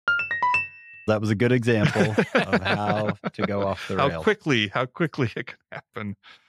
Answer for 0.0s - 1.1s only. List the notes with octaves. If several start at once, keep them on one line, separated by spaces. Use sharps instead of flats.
F6
E7
A#6
B5
E7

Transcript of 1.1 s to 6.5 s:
That was a good example of how to go off the how rails. How quickly, how quickly it can happen.